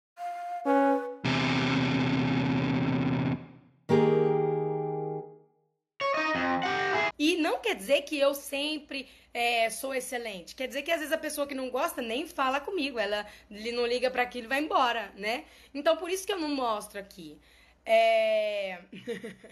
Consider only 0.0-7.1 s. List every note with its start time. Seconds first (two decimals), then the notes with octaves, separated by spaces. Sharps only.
0.19 F5
0.65 C#4 B4
1.25 E2 C3
3.89 D#3 A#3 G4 G#4
6.01 C#5
6.14 D#4 D#5
6.35 F2
6.63 G4 F#5
6.93 E4 G#4